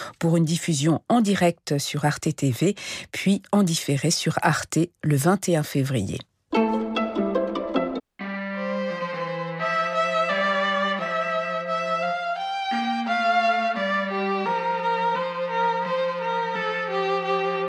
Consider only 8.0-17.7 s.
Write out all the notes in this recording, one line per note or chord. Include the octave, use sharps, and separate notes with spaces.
G3
C5
F3
F3
E3
F3 E5
E5
G3 D5
F3 E5
E5
F5
G5
A#3
A3 F5
G3 D5
G4
F3 A#4
A#4
F3 C5
A#4
F3 C5
A#4
F3 A4
G4
G4